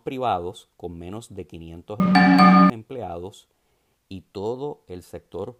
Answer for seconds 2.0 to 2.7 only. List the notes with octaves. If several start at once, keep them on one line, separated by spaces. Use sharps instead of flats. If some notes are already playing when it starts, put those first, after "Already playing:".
Already playing: F#3
C#4 F#5
F#3 F#5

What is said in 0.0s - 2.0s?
privados con menos de 500